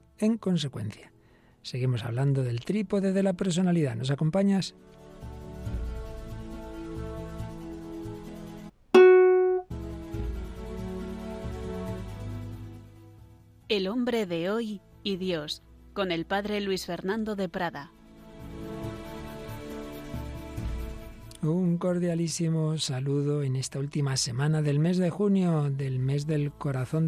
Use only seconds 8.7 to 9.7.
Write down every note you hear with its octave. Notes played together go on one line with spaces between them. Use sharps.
F#4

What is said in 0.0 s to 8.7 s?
en consecuencia. Seguimos hablando del trípode de la personalidad. ¿Nos acompañas?